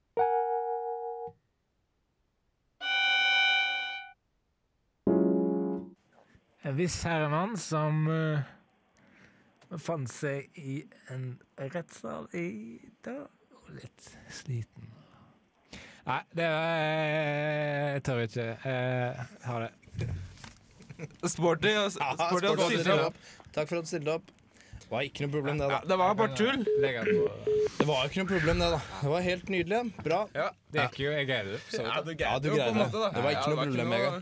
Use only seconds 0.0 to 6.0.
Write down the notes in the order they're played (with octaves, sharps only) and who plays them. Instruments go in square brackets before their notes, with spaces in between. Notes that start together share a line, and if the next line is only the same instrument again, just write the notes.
[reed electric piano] A#4 F#5 G#5
[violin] F#5 G5
[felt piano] E3 F#3 G#3 C#4 E4 F4